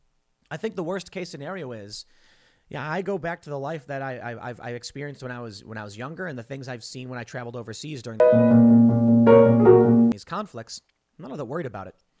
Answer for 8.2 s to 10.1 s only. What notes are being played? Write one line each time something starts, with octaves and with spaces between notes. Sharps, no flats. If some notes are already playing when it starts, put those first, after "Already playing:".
Already playing: B4 D#5
A#2
A#2
A#2
A#2
A#2
A#2 A#4 C#5
A#2
G#4
A#2 F#4 A#4
A#2